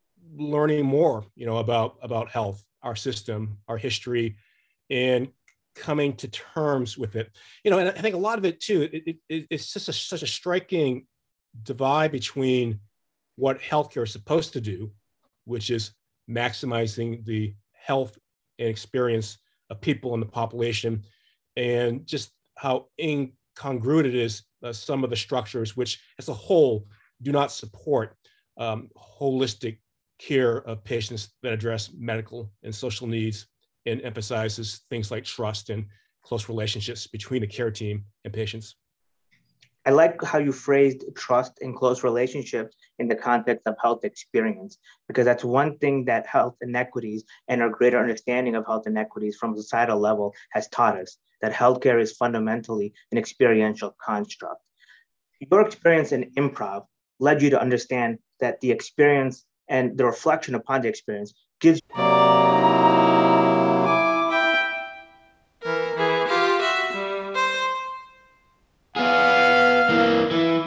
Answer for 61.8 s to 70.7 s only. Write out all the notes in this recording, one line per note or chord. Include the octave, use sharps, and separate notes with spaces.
C3 F#3 A#3 D5 A#5
D#4 E4
E4 G#5 D6
E5 G5
E3 A#4
E3 G#4
F4 G4
F#4 E5
G3
C5
B3 G#4 F5
E3 A#3
E3